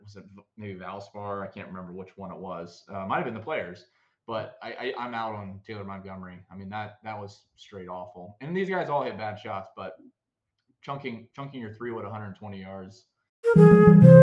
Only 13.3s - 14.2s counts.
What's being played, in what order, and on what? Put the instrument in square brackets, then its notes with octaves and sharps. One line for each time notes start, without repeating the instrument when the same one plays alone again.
[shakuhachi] A#4
[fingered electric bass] E3 G3 [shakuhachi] G#4
[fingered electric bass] F3 G#3
E3 G3
[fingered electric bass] C3 E3 [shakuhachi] C5